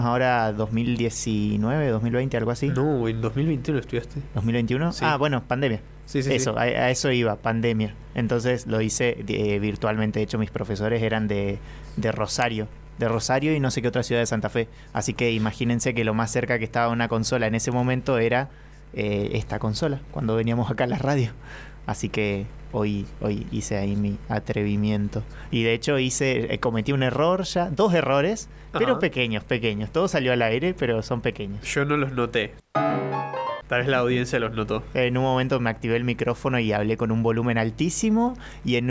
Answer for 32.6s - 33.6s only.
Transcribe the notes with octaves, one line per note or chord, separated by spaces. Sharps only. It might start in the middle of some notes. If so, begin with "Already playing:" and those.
D3 E5 F#5 G#5 D#6
C#2 G3
G#5 A5 C#6
C5 A#5
D5 C6